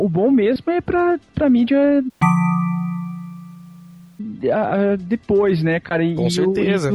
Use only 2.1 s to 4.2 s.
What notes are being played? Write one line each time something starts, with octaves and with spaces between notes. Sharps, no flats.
D3 F3 D6 B6 D7